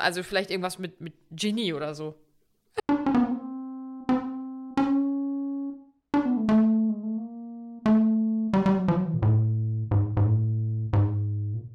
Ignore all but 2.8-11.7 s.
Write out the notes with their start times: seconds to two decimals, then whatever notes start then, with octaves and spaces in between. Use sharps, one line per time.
2.89 D4
3.06 C#4
3.14 B3
3.23 A#3
3.31 C4
4.09 C4
4.77 C#4
6.14 D4
6.26 B3
6.37 A3
6.49 A3
6.89 G#3
7.03 A3
7.17 A#3
7.86 A3
8.53 G3
8.66 G3
8.76 F#3
8.88 F3
8.96 F#3
9.05 E3
9.14 A#2
9.22 A2
9.91 G#2
10.17 G#2
10.25 A2
10.93 G#2
11.54 A#2